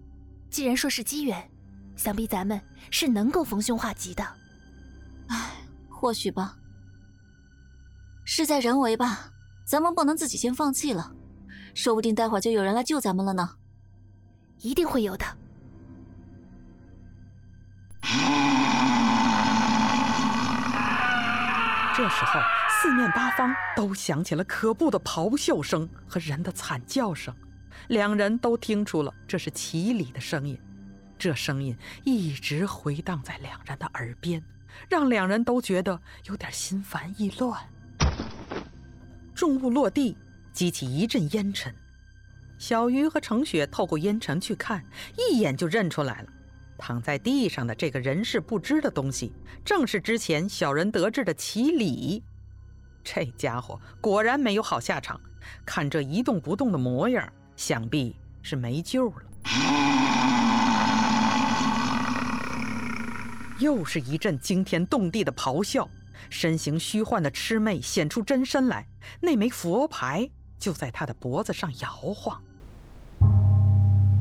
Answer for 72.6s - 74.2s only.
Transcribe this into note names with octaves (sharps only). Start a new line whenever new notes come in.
G2 C3 G#3